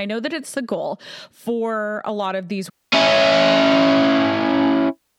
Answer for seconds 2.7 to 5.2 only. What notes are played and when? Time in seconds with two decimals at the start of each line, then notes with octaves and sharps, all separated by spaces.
2.93 C#4 E4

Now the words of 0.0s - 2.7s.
I know that it's the goal for a lot of these